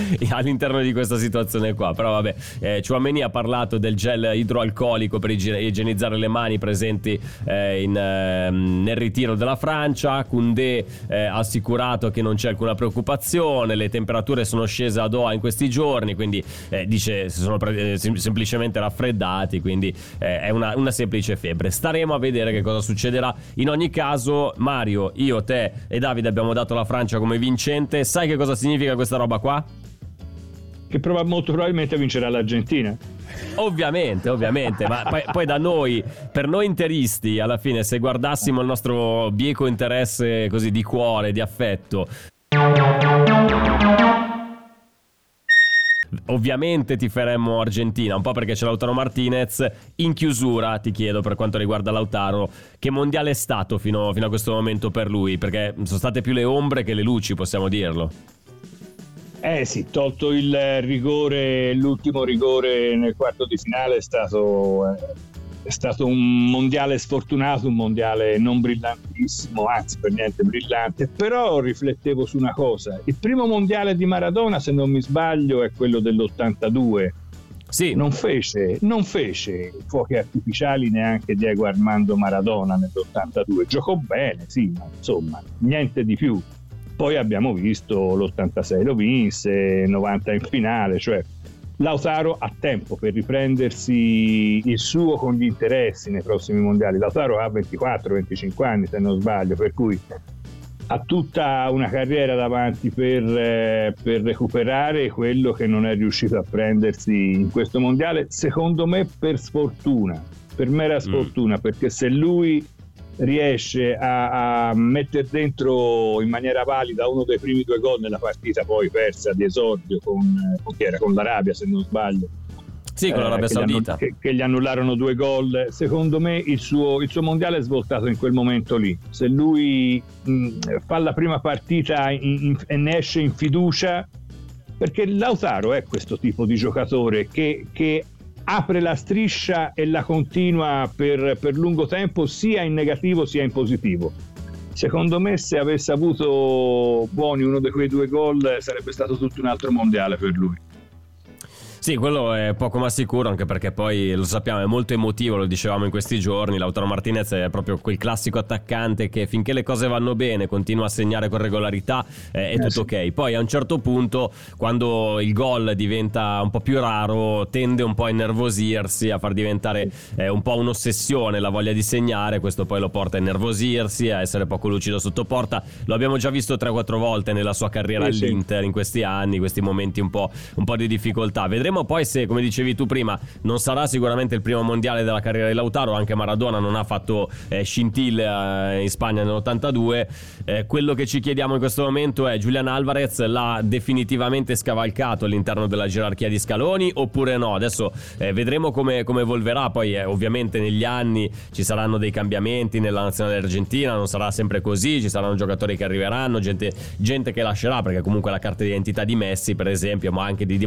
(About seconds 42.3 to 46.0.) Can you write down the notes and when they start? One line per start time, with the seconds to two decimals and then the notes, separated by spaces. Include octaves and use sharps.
42.52 D3
42.76 C#3
43.01 D3
43.27 A3
43.49 C#2
43.65 C2
43.80 G#3
43.98 A#3
45.49 A#6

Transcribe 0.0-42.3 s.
all'interno di questa situazione qua. Però vabbè, eh, Chouameni ha parlato del gel idroalcolico per igienizzare le mani presenti eh, in, eh, nel ritiro della Francia. Koundé eh, ha assicurato che non c'è alcuna preoccupazione, le temperature sono scese a Doha in questi giorni, quindi eh, dice si sono pre- sem- semplicemente raffreddati, quindi è una, una semplice febbre. Staremo a vedere che cosa succederà. In ogni caso, Mario, io, te e Davide abbiamo dato la Francia come vincente. Sai che cosa significa questa roba qua? Che prova- molto probabilmente vincerà l'Argentina. Ovviamente, ovviamente, ma poi, poi, da noi, per noi interisti, alla fine, se guardassimo il nostro bieco interesse così di cuore, di affetto,